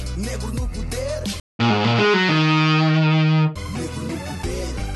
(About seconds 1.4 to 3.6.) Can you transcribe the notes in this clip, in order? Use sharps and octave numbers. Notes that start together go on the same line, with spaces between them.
A#2
G#2
A#2
G#3
F#3
D#3